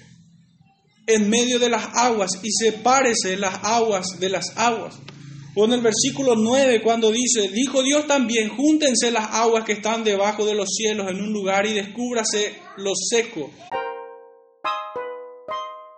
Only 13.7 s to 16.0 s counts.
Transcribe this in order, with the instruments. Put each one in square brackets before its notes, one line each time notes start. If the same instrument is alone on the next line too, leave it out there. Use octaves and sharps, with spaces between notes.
[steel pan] A#4 C5 G5 A#5
D#5 G#5 C6 D#6 E6
B4
D#5 C6